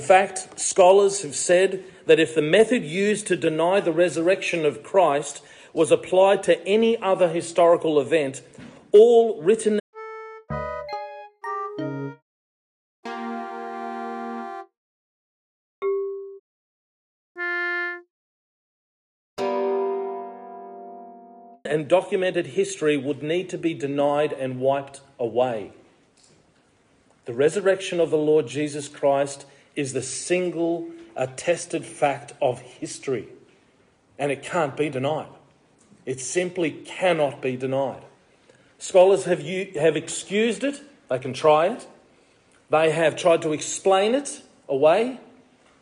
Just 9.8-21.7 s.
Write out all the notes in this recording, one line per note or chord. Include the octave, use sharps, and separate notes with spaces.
A4
D2 B4 D5 D#5
G#4 G#5 C7
G4 G#4 A#5
C#3 D#4 A#4
A#3 F4 G4
G4
F4
G3 A#3 B3 F4